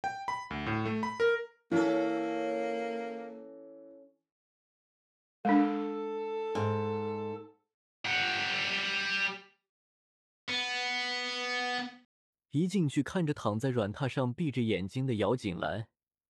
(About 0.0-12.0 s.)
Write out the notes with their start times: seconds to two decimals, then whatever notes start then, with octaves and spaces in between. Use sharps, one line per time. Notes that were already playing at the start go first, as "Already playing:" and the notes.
0.04 G5
0.28 B5
0.50 D2
0.66 A2
0.85 A3
1.03 B5
1.20 A#4
1.71 E3 A#3 C#4 A4
5.45 G#3 D4 A4
6.55 G#2
8.05 G3 F#5
10.49 B3